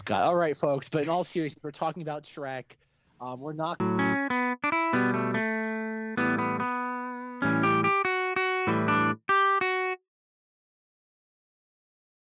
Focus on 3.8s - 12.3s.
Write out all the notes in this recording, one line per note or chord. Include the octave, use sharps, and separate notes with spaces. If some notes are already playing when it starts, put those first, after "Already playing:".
Already playing: A2 F#3
C#4
B3
D4
E4
B2 G3 B3
A3
A3
A2 E3 G3 B3
B3
B3
A2 E3 G3 C#4
G4
G4
F#4
F#4
A2 E3 G3
D4
G4
F#4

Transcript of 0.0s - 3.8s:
God! All right, folks. But in all seriousness, we're talking about Shrek. Um, we're not